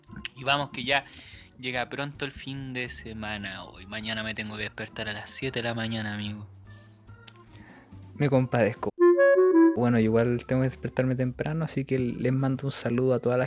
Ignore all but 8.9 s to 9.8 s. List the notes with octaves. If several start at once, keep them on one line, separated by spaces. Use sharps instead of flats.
F4
C#5
F#4
E4